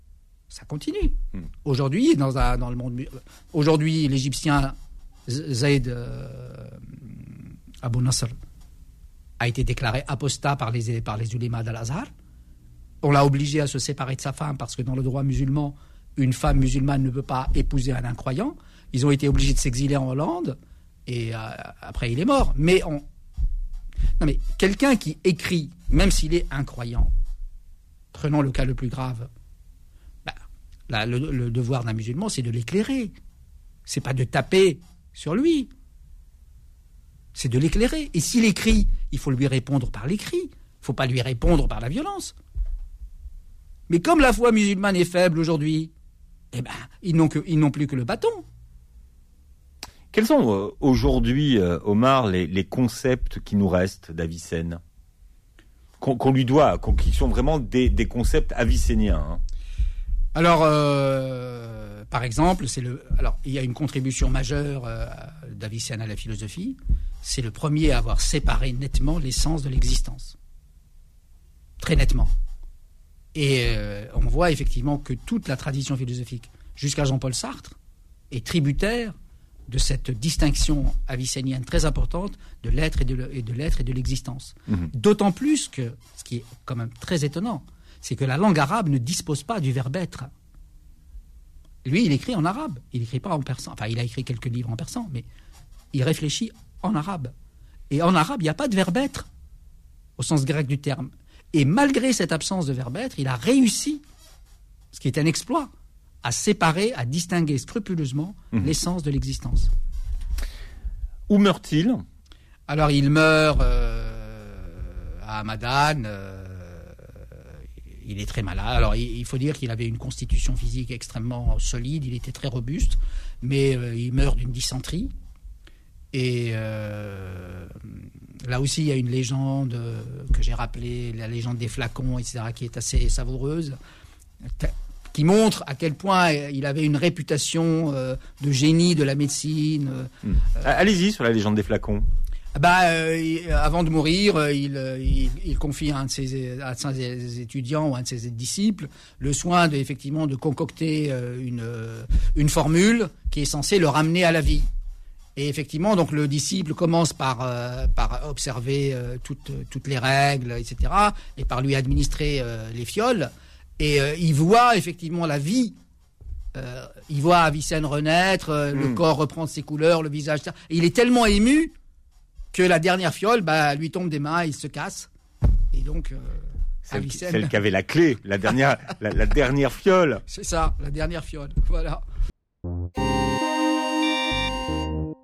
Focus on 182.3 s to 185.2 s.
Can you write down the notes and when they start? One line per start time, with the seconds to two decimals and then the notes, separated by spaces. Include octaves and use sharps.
182.64 F2
182.97 A#1 G#2 C#3 C4 G4 A#5
183.41 D#4 C5
184.02 D6 A6 A#6
184.32 G1
184.68 D#2 D#3